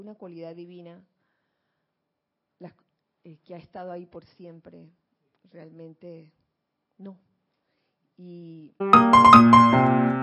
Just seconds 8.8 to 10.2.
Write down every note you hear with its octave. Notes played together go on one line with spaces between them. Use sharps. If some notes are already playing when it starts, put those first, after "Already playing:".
Already playing: G3
A#3 D#6
C6
C6
A#2 D#6
C6
C3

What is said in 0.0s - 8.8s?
una cualidad divina eh, que ha estado ahí por siempre, realmente no. Y